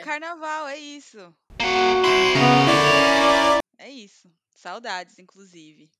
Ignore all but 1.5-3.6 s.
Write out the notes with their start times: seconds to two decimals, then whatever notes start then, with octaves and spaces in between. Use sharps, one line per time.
1.60 A#3 F#4 F#5
2.04 C3 E4 C6
2.35 C#3 B3 A#4 C#5
2.67 D3 E4 D5
2.92 C#4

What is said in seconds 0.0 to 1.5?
carnaval, é isso.